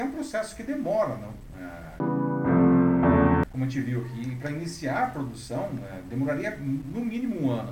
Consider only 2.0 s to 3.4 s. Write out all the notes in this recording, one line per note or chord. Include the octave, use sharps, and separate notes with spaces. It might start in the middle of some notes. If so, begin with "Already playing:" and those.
Already playing: C#3 E3 G3 B3
C2 C3 F3 A3
E2 C#3 F3 A3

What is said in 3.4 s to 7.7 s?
como a gente viu aqui, para iniciar a produção, é, demoraria no mínimo um ano.